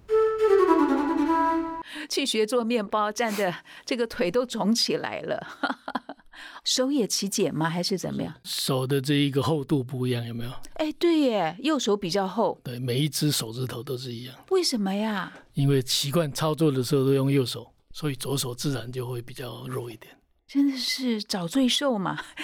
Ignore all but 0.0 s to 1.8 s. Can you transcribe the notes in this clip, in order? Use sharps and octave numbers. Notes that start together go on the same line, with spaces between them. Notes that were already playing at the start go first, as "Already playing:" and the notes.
A4
A4
G4
F#4
E4
D4
C#4
D4
E4
D4
E4